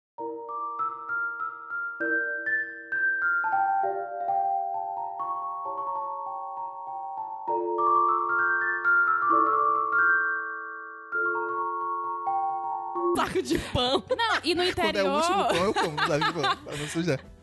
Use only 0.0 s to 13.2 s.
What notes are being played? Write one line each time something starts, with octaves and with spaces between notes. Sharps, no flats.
E4 A#4 D5 A#5
D6
E6
F6
E6
F6
E4 A#4 D5 G6
A6
G6
F6
A5
G5
G4 D5 F5
F5
G5
A5
A#5
C#6
A#5
E4 G4 C#5 A5
C#6
A#5
A5
G5
A#5
G5
A5
F4 A4 D5 A#5
D6
C#6
D6
E6
F6
G6
A6
F6
E6
D6
E4 A4 D5 C#6
E6
D6
E6
F6
G6
F4 A4 D5 F6
C#6
A#5
C#6
A#5
C#6
A#5
G5
G5
A#5
A5
F4 C#5 C#6